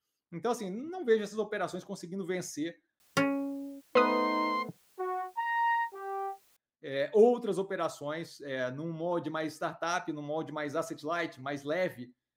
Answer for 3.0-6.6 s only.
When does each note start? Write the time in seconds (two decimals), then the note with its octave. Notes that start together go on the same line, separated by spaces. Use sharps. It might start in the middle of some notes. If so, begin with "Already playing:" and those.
3.17 C#4
3.95 A3 B3 D#4 B4 C5 C6 D#6
4.97 F#4
5.38 A#5
5.93 G4